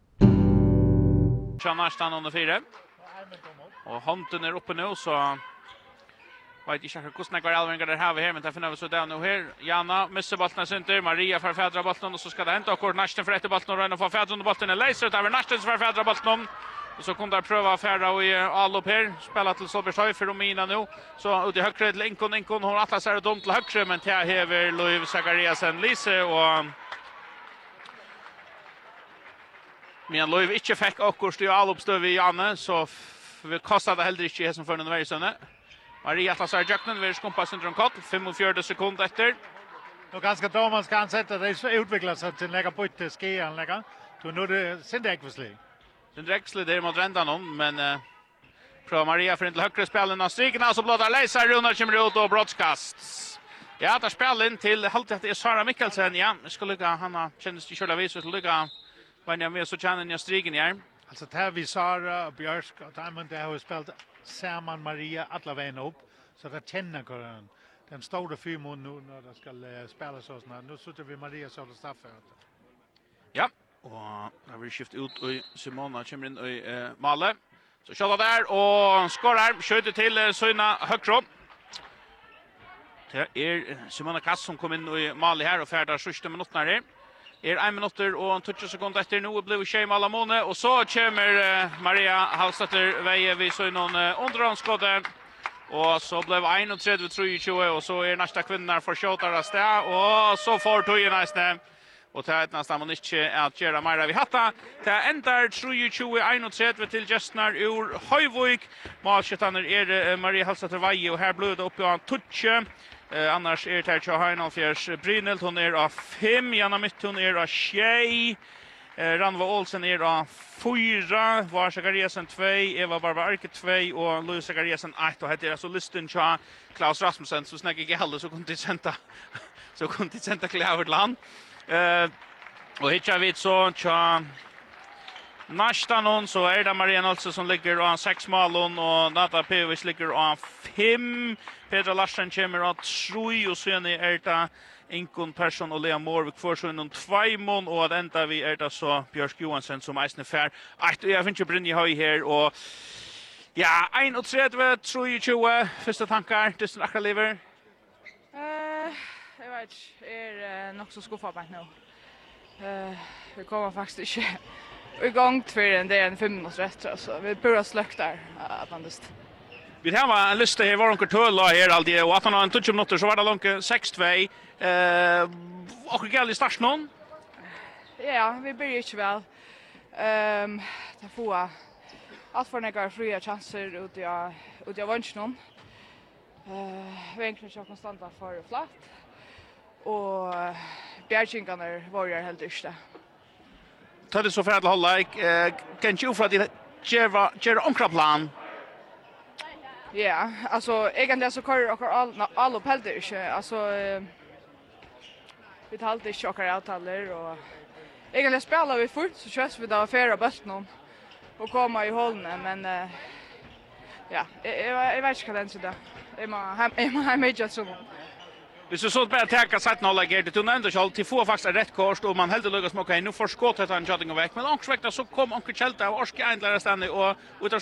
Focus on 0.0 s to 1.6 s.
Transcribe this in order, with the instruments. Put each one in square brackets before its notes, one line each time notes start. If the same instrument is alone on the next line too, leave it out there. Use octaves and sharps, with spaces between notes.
[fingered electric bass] A1 G2 B2 G3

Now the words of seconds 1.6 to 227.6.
Chanastan under fyra. Och Honten är uppe nu så Vet inte hur kostna går allvar det här vi här men där finner vi så där nu här. Jana missar bollen center, Maria för fädra bollen och så ska det hända och kort nästa för ett bollen och få för fädra bollen är Leiser där är för fädra bollen. Och så kommer där pröva färra och Alop här. Spela till Solbergshöj för Romina nu. Så ut i högre till Inkon. Inkon hon atlas sig dumt till högre. Men till Hever, Louis Zachariasen Lise. Och... Men Louis inte fick akkurst i Alop stöv i Janne. Så vi kostade heller inte i som för den världsönne. Maria atlas sig Jöknen. Vi skumpas under en kott. 45 sekunder efter. Och ganska då man ska ansätta. Det utvecklas att lägga på ett skian lägga. Så nu är det sin däckvislig. Den drexler där mot rändan om men eh, prövar Maria för inte högre spelen av striken så blåda Leisa Runa kommer ut och brottskast. Ja, där spelen till halt det är Sara Mikkelsen. Ja, jag ska lucka Hanna känns det själva vis så lycka. men jag vill så känna jag striken här. Alltså där vi Sara och Björsk och Diamond, det där har spelat Saman Maria alla vägen upp så det känner kan den stora fyrmån nu när det ska spelas och såna. Nu sitter vi Maria så det straffar. Ja, Og det blir skift ut, og Simona kommer inn i eh, Male. Så kjøler der, og skårer, skjøter til eh, Søyna Høkro. Det er Simona Kass som kom inn i Male her, og ferder sørste minuttene her. Er 1 minutter og 20 sekunder etter nå blir det tjej Malamone, og så kommer eh, Maria Halstetter veie vi Søyna noen eh. Og så ble 31-23, og så er næsta kvinner for kjøter av sted, og så får tøyene i sted. Og det er nesten man ikke at gjøre mer av i hatta. Det endar 23-31 til Gjestnar ur Høyvøyk. Malskjøttaner er Marie Halsater Veie, og her blod det oppe av Tutsje. Eh, annars er det Tja Heinolfjers Brynelt, hun er av 5, Janna Mytt, hun er av 6. Eh, Ranva Olsen er av 4, Var Sakariasen 2, Eva Barba Arke 2 og Louis Sakariasen 1. Og heter er altså listen tja Klaus Rasmussen, så snakker ikke heller, så kunne de senda, så kunne de senda klaver til han. Eh, och hittar vi så tja Nästa någon så är det Maria Nolse som ligger och av sex mål och Nata Pevis ligger och av fem. Petra Larsen kommer av 3 och sen är det Inkon Persson och Lea Morvik får så inom två mån och att ända vi är det så Björsk Johansson som är snäfär. Att jag finns ju Brynje Höj här och ja, 1 och 3, 3 31, 20, första tankar, det är akkurat lever. Eh... Uh... Jeg vet ikke, jeg er nok så skuffet på nå. Uh, vi kommer faktisk ikke i gang for en del enn fem minutter etter, så vi burde sløkt der, bandest. Vi har en liste her, var noen tøla her alltid, og at han har en tutsje minutter, så var det langt 6-2. Uh, och gale i starten noen? Ja, vi burde ikke vel. Um, det er få alt for fria chanser ut i av vannsjonen. Uh, vi er egentlig ikke konstant for flatt og bjergjengene var jeg helt ikke. Ta det så for alle eh, kan ikke ufra til gjøre omkra plan? Ja, altså, egentlig så kører dere alle opp helt ikke. Altså, vi talte ikke dere avtaler, og egentlig spiller vi fort, så kjøs vi da færre bøtt noen, og kommer i holdene, men eh, ja, jeg, jeg, jeg vet ikke hva den sier da. Jeg må ha hjemme ikke sånn. Hvis du så bara täcka satt nolla gert du nämnde själv till få faktiskt rätt kors, og man hällde lucka nå får skått förskott att han og vekk, men ångsvekta så kom onkel Kjelta och Orske ändlare stanna och utan